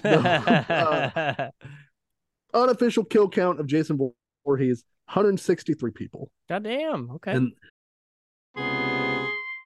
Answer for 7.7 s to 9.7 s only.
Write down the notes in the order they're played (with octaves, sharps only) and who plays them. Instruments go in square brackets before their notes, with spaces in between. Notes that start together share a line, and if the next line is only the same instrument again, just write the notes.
[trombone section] C#2 C3 [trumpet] B3 [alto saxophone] G#4 [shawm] C6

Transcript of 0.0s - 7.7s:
No. Uh, unofficial kill count of Jason Voorhees: 163 people, God damn. Okay. and